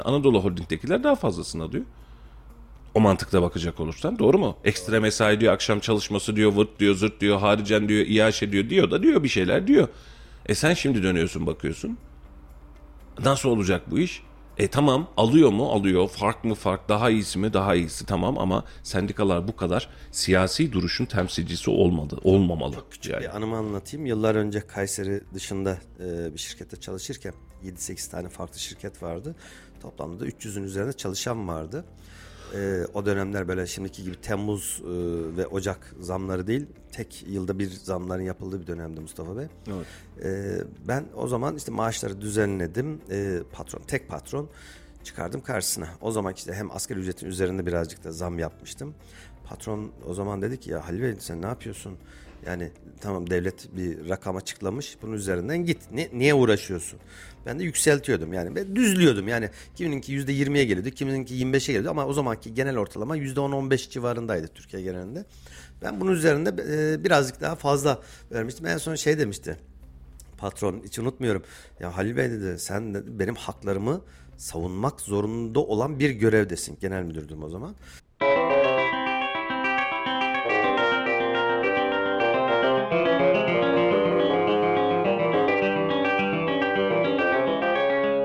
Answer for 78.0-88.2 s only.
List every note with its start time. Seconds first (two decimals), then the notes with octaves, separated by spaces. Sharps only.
78.21 C#3 E4
78.35 E3 C4
78.50 C#3 G4
78.64 C3 C#5
78.78 E4
78.93 C4
79.06 G4
79.21 C#5
79.35 E4
79.50 C4
79.64 G4
79.78 C#5
79.92 E4
80.06 C4
80.21 G4
80.34 C#5
80.45 A#2
80.49 G#2 G4
80.63 G2 C4
80.77 A#2 A#4
80.92 C4
81.06 A#2 G4
81.20 C4
81.35 A#4
81.49 C4
81.63 G2 G4
81.77 C4
81.92 A#4
82.06 C4
82.20 A#2 G4
82.34 C3 C4
82.48 A#2 A#4
82.63 C3 C4
82.77 G#3
82.91 E3 F3
83.05 E3 C#4
83.19 C#3 F3
83.34 C3 G#3
83.48 F3
83.54 A#2
83.62 C#4
83.72 A#2
83.77 F3
83.91 G2 G#3
84.05 F3
84.10 G2
84.20 C#4
84.29 G#2 F3
84.47 G#2 G#3
84.63 F3
84.77 C#4
84.91 F3
85.05 A#2 G3
85.19 A#2 E3
85.33 G#2 C#4
85.47 G2 G4
85.62 G3
85.76 E3
85.90 C#4
86.05 G4
86.19 G3
86.33 E3
86.48 C#4
86.62 G4
86.76 G2 G3
86.90 A#2 E3
87.04 G2 C#4
87.19 F2 G4
87.32 C3 C#4
87.47 E3 G#3
87.61 F3 G4
87.75 C#3 C#5
87.90 C#4
88.04 G#3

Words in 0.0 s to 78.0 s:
Anadolu Holding'dekiler daha fazlasını alıyor. O mantıkta bakacak olursan doğru mu? Ekstra mesai diyor, akşam çalışması diyor, vırt diyor, zırt diyor, haricen diyor, iaşe diyor, diyor da diyor bir şeyler diyor. E sen şimdi dönüyorsun bakıyorsun. Nasıl olacak bu iş? E tamam alıyor mu? Alıyor. Fark mı fark? Daha iyisi mi? Daha iyisi tamam ama sendikalar bu kadar siyasi duruşun temsilcisi olmadı. Olmamalı. Yani. Bir anımı anlatayım. Yıllar önce Kayseri dışında e, bir şirkette çalışırken 7-8 tane farklı şirket vardı. Toplamda da 300'ün üzerinde çalışan vardı. E, o dönemler böyle şimdiki gibi Temmuz e, ve Ocak zamları değil, tek yılda bir zamların yapıldığı bir dönemdi Mustafa Bey. Evet. E, ben o zaman işte maaşları düzenledim. E, patron, tek patron çıkardım karşısına. O zaman işte hem asgari ücretin üzerinde birazcık da zam yapmıştım. Patron o zaman dedi ki ya Halil Bey sen ne yapıyorsun? Yani tamam devlet bir rakam açıklamış. Bunun üzerinden git. Ne, niye uğraşıyorsun? Ben de yükseltiyordum yani. Ben düzlüyordum yani. Kimininki %20'ye geliyordu. Kimininki 25'e geliyordu. Ama o zamanki genel ortalama %10-15 civarındaydı Türkiye genelinde. Ben bunun üzerinde e, birazcık daha fazla vermiştim. En son şey demişti patron hiç unutmuyorum. Ya Halil Bey dedi sen dedi, benim haklarımı savunmak zorunda olan bir görevdesin. Genel müdürdüm o zaman.